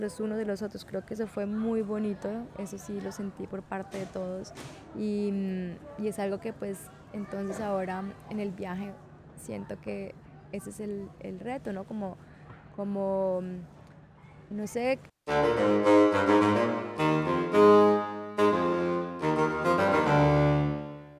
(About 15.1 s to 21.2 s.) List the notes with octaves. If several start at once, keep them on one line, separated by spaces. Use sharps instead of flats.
D2 D3
A#2
G#2
G#2
G2
G#2
G#2
A#2
D#2 D#3
F2 F3
G#2 G#3
G#2 G#3
F2 F3
D#2 D#3
D#2 D#3
D#2 D#3
F2 F3
G2 G3
D#2 D#3
D2 D3